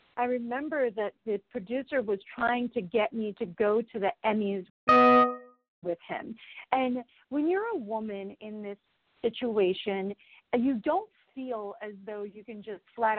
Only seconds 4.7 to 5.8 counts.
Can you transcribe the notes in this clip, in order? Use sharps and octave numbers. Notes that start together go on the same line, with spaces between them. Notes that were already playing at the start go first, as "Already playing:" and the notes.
B3 D#5